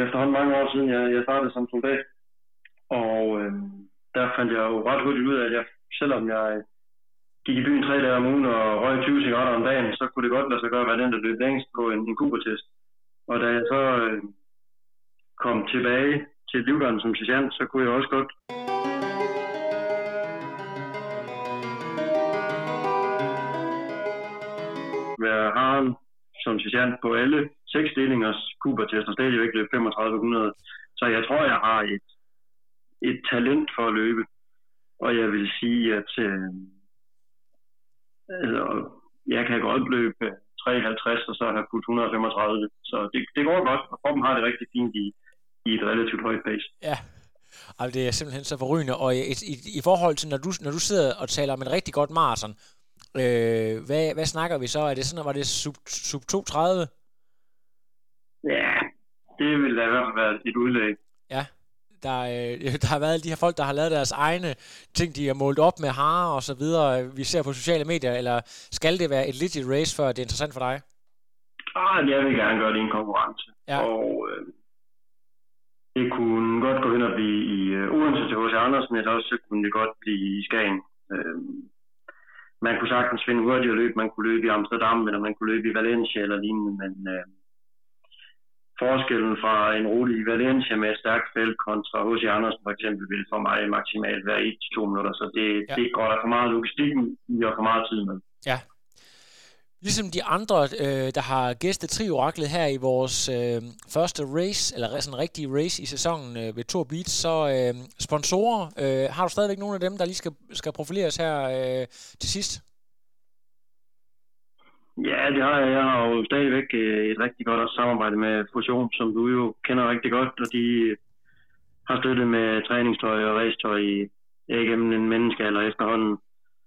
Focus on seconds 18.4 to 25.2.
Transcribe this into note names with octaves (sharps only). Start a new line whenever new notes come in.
B3
G4
C#4
G3
G#4
G3
D#4
G#3
G#4
G#3
E3
C#3
G3
C#3
G#3
B2
B3
B2
A#3
E3
D#4
G4
G#3
D#3
B3
G4
G#3
C#3
B3
E4
C#4
G#3
G#4
G#3
G#3
E3
C#4
G#4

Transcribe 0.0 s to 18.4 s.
efterhånden mange år siden, jeg, jeg startede som soldat, og øh, der fandt jeg jo ret hurtigt ud af, at jeg, selvom jeg gik i byen tre dage om ugen og røg 20 cigaretter om dagen, så kunne det godt lade sig gøre, hvad den, der løb længst på en, en kubertest. Og da jeg så øh, kom tilbage til livgarden som sergeant, så kunne jeg også godt